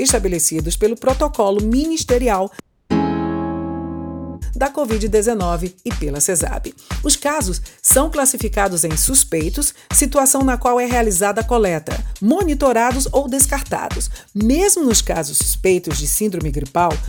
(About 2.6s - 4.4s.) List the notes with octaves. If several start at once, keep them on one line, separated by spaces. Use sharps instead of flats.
E2 G#3 C4 C#4 E4 C#5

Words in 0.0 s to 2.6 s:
estabelecidos pelo protocolo ministerial